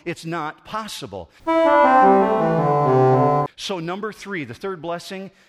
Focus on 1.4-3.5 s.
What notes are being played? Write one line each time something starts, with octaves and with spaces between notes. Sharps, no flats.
E4
D4
C4
G3
A3
E3
D3
C3
D3